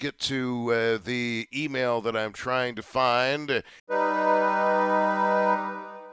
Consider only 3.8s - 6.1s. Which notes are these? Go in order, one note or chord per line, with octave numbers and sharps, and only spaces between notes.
G3 D#4 B4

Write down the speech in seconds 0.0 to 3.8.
get to uh, the email that I'm trying to find.